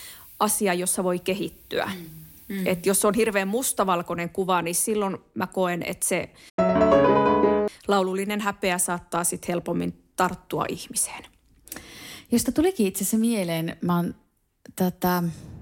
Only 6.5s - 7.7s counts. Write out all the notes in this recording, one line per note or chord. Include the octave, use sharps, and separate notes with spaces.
F#3 E5
E5
D2
E5
C#3 C#5
B4
G#3
B4
D2 B4
G#3